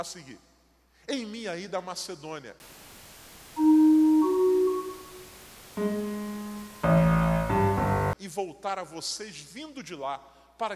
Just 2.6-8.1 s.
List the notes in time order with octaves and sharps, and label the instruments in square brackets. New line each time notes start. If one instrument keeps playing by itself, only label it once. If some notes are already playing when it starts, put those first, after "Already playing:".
[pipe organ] D#4
F#4
[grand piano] G#3
A1
G2
G1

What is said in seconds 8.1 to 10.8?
e voltar a vocês vindo de lá, para